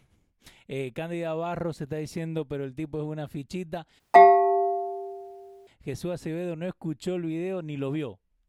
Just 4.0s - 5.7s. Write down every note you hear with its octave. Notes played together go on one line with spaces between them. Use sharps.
G4 F5 A5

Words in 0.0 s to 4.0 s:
Eh, Cándida Barros se está diciendo, pero el tipo es una fichita.